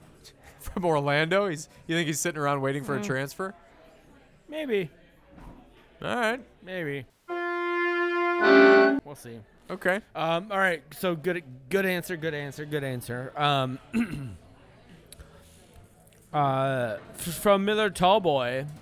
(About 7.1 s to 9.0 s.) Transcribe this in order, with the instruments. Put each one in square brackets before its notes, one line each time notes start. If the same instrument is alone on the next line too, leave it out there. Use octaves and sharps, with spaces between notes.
[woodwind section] F4
[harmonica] G3 A3 G4 [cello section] C#4 D4 [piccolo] F#6